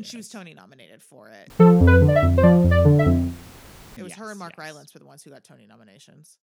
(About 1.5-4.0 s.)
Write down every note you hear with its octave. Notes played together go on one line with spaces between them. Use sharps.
F3 A4
F2
B4
D3
D5
E5
F2
C5
F3 D5
F2
D5
D3
E5
F2